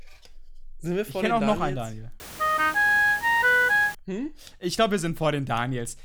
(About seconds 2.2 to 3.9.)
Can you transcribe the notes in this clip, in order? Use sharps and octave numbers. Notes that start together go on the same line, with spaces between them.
D#5
D#4
G#5
A#5
B4
G#5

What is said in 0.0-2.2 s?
Sind wir Ich vor kenne auch den noch einen Daniels?